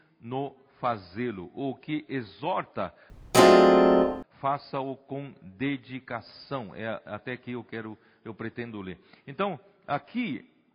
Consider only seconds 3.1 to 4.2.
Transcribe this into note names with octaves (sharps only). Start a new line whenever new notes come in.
F#3 G#3 A3 C4 D4 F4